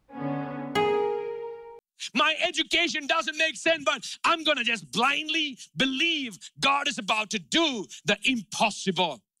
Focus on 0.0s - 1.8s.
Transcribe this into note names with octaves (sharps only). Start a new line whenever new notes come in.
D3 B3 C#4
G#4 A#4